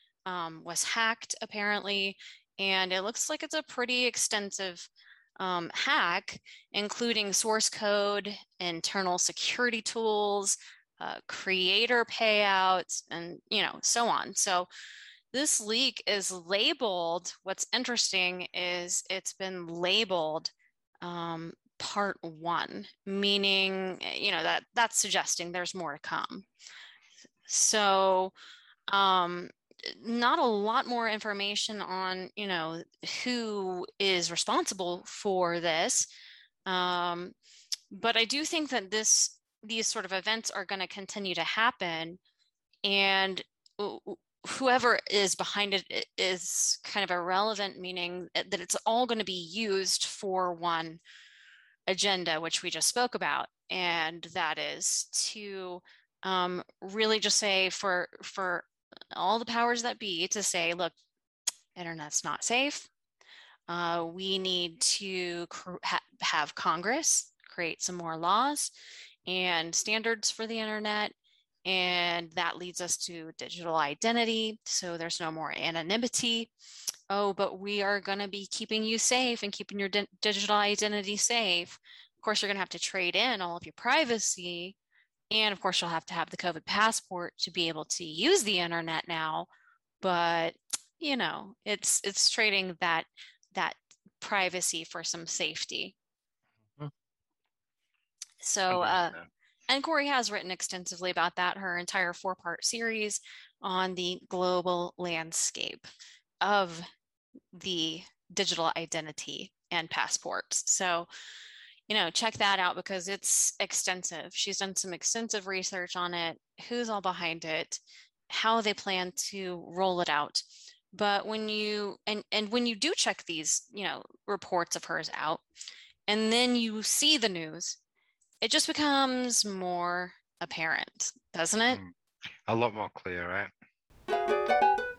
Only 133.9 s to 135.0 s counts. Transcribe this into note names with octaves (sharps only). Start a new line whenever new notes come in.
F#4 G#4 B4 F5
F#4 G#4 D5
B4 D5 F#5
G4 B4 G#5
B4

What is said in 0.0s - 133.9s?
um, was hacked apparently, and it looks like it's a pretty extensive um, hack, including source code, internal security tools, uh, creator payouts, and you know so on. So this leak is labeled. What's interesting is it's been labeled um, part one, meaning, you know, that that's suggesting there's more to come. So, um, not a lot more information on, you know, who is responsible for this. Um, but I do think that this these sort of events are going to continue to happen, and whoever is behind it is kind of irrelevant, meaning that it's all going to be used for one agenda, which we just spoke about, and that is to um, really just say for for all the powers that be to say, look, internet's not safe. Uh, we need to cr- ha- have Congress create some more laws and standards for the internet and that leads us to digital identity. So there's no more anonymity. Oh, but we are going to be keeping you safe and keeping your di- digital identity safe. Of course, you're going to have to trade in all of your privacy. And of course, you'll have to have the COVID passport to be able to use the internet now. But you know, it's it's trading that that privacy for some safety. Mm-hmm. So uh, and Corey has written extensively about that, her entire four part series on the global landscape of the digital identity and passports. So, you know, check that out because it's extensive. She's done some extensive research on it, who's all behind it, how they plan to roll it out. But when you and and when you do check these, you know, reports of hers out, and then you see the news it just becomes more apparent, doesn't it? Mm, a lot more clear, right?